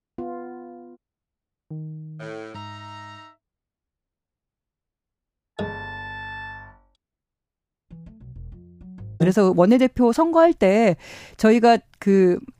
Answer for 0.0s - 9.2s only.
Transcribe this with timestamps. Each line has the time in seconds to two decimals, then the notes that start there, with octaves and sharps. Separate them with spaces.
0.18 B3 F4
1.71 D#3
2.19 A2
2.54 G#2 D#4 E5 A#5
5.59 G1 G#3 A5
7.90 E3
8.06 A3
8.20 B1
8.36 E1
8.52 F2
8.81 F#3
8.98 G#1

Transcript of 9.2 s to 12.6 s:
그래서 원내대표 선거할 때 저희가 그